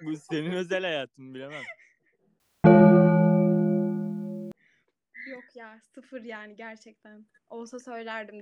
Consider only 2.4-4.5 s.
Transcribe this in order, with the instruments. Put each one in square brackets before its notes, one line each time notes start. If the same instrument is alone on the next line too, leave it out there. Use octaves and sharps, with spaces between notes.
[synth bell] E3 G#3 F4 C#5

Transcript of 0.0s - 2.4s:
bu senin özel hayatın bilemem.